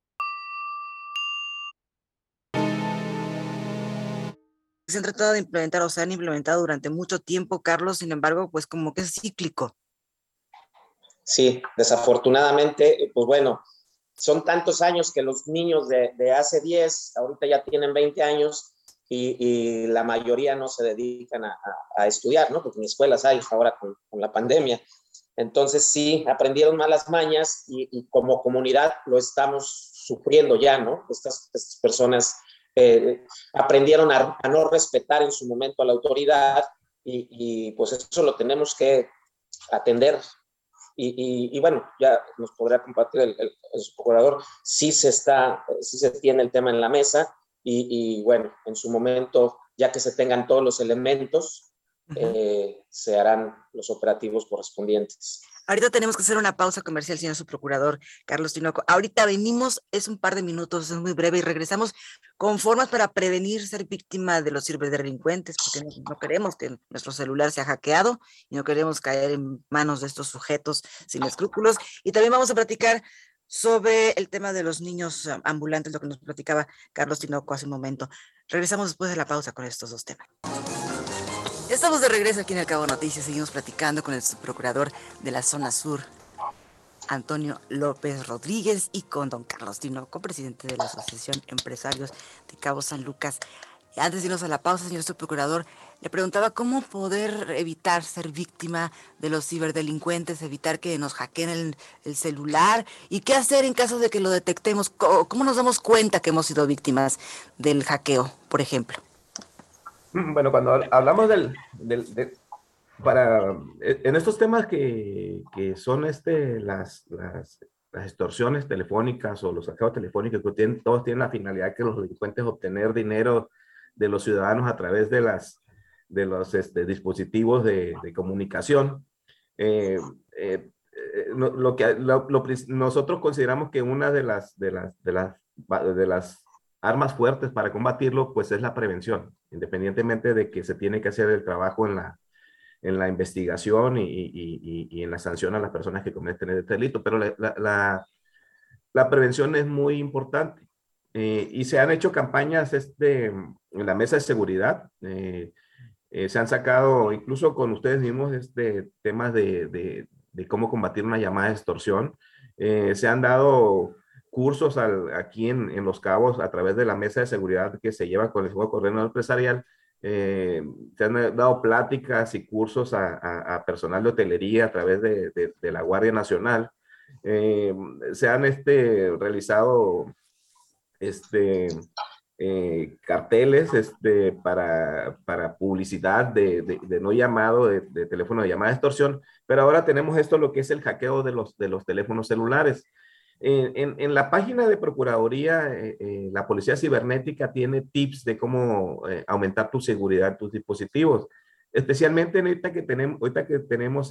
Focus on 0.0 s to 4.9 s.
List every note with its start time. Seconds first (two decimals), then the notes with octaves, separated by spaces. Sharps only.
0.20 D6
1.16 F7
2.54 C3 E3 G#3 D#4 A4